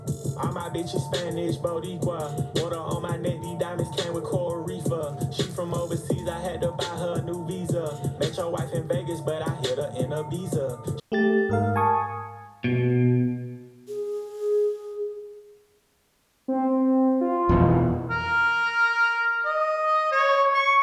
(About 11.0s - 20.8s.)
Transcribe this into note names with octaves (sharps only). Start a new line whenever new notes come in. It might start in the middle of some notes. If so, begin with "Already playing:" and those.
A3 G4 A6
G#2 A#4 F5
G#5 A5 C#6 D#6
B2
G#4
C4
F4
F2 B2 E3
A#4
D#5
C#5
C#6